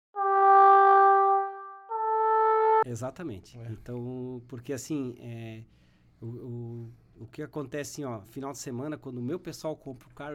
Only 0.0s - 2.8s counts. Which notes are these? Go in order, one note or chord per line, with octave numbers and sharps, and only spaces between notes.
G4
A4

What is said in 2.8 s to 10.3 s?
Exatamente. É. Então, porque assim, é, o, o, o que acontece, assim, ó, final de semana, quando o meu pessoal compra o carro,